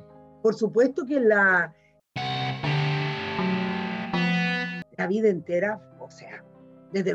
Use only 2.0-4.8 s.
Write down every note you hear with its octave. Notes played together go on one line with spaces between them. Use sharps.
C2 F#5
D3 A3 G4
F#3
F3 B3